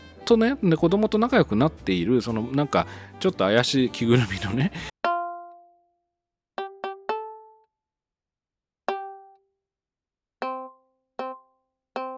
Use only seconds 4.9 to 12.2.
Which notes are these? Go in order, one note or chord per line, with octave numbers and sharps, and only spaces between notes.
F4
G4
G4
A4
G4
C4
C4
C4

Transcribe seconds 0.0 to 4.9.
とねで子供と仲良くなっているそのなんかちょっと怪しい着ぐるみのね